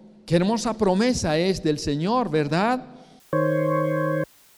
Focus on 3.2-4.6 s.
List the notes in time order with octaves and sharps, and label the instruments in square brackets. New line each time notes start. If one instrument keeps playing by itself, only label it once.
[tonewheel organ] D#3 C5 C#5